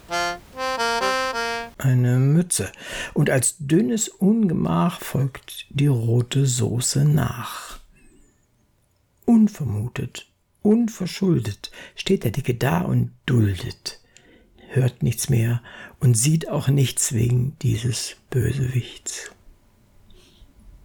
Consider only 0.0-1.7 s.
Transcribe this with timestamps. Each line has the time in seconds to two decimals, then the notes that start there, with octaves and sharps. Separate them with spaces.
0.10 F3 F4
0.56 C4
0.78 A#3
1.01 G3 C4
1.33 A#3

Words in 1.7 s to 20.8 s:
eine Mütze. Und als dünnes Ungemach folgt die rote Soße nach. Unvermutet, unverschuldet steht der Dicke da und duldet, hört nichts mehr und sieht auch nichts wegen dieses Bösewichts.